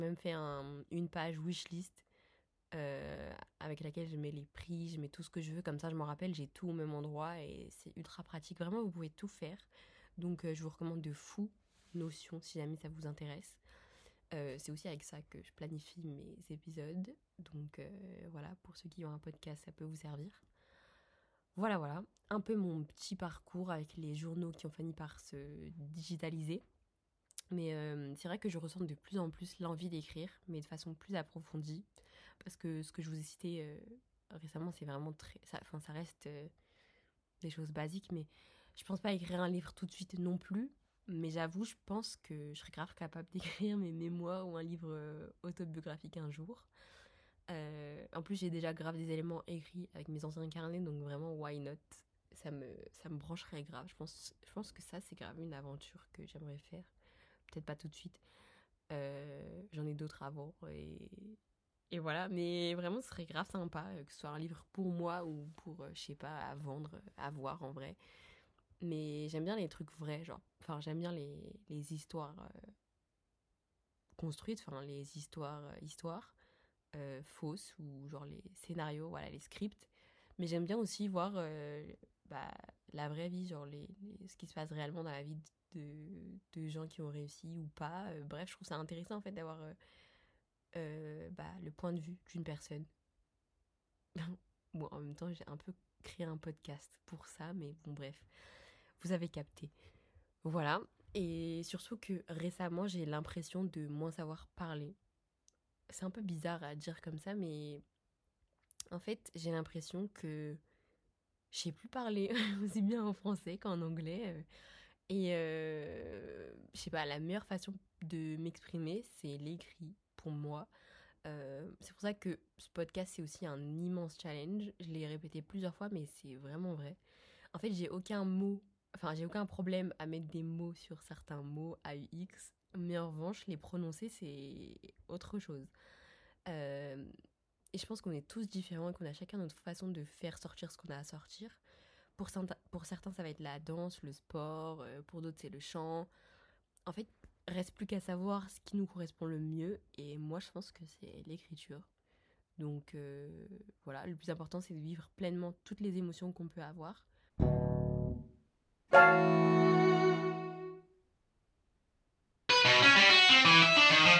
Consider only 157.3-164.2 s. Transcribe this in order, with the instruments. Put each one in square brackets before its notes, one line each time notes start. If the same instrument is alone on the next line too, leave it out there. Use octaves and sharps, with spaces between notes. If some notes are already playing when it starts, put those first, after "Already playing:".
[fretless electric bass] D1 D2 B2
[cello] E3 A3 [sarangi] F#4 [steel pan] C#5 F5 A5
[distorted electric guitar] B4
B2
C#4
G3
F#4
C4
E3
E5
D4
D#3
F3